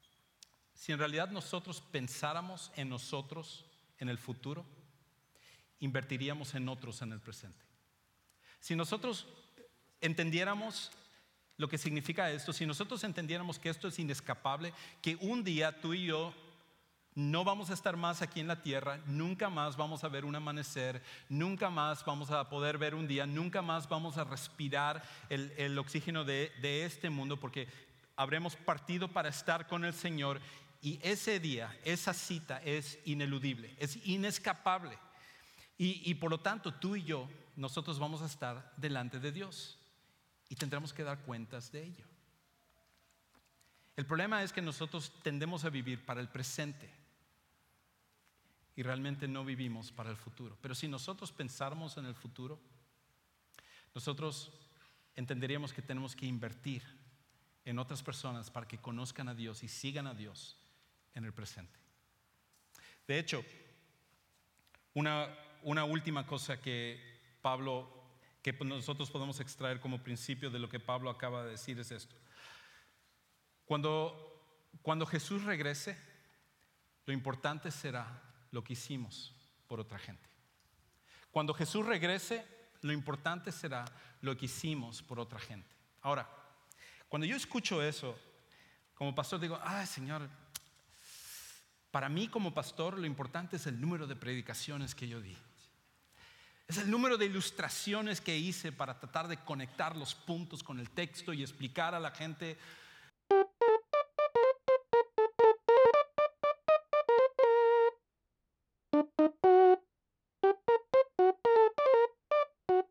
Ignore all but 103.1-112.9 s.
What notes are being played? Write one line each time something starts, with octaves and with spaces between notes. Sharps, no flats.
G4
A#4
A4
D5
D5
A#4
C5
C5
A#4
A4
A#4
A4
A#4
C5
A#4
D5
D5
D5
D#5
D5
A#4
C5
C5
A#4
D4
D#4
F#4
G4
A#4
C5
F#4
A#4
A4
D5
C5
A#4
D5
F#4